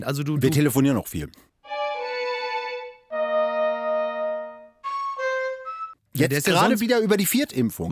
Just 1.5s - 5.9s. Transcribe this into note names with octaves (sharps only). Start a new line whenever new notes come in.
D5 G#5
B4 A5 C#7
A#3 D#5
C#6
C5
E6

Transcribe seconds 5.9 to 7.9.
Ja, der Jetzt ist ja gerade sonst- wieder über die Viertimpfung.